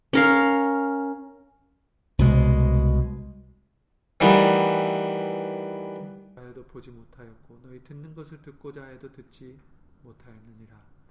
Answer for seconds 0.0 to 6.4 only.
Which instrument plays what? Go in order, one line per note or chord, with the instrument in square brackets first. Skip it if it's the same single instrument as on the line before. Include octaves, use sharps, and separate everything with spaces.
[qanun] C#4 A#4 F5
[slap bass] C2 B2 G#3
[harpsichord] D#3 E3 G3 A3 B3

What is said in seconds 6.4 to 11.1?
하여도 보지 못하였고 너희 듣는 것을 듣고자 하여도 듣지 못하였느니라.